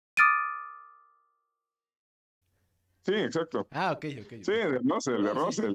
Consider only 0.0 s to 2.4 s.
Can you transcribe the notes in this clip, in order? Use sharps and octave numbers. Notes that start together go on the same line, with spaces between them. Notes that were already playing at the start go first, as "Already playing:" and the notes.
D6 D#6 F6 A6 D7 D#7